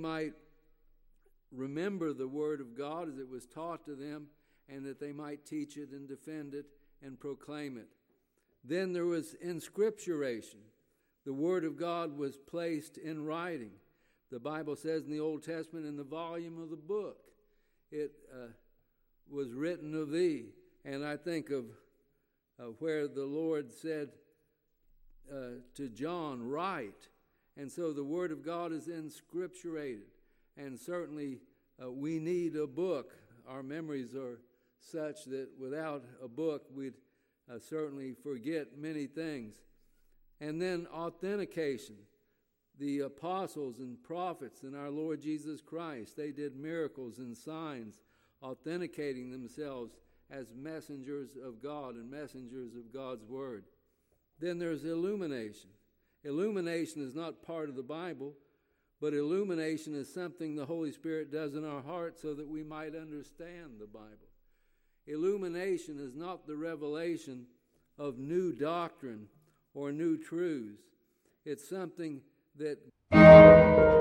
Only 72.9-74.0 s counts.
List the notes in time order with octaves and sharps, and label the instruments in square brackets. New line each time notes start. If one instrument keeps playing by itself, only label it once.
[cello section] E2 D#3 G#3 D#4 [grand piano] D#5
[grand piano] D#5
B4
A#4